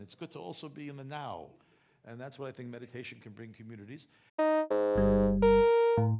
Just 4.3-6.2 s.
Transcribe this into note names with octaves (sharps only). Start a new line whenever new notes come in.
D#4
G#2
G1 G3
A#4
A2